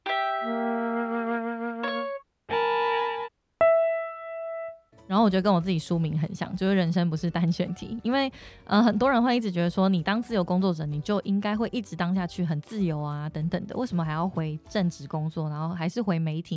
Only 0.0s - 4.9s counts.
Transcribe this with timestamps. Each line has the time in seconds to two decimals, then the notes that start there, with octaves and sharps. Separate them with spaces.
0.06 G4 E5
0.42 A#3
1.83 C#5 C#6
2.50 A#4 G#5 A5 B5
3.61 E5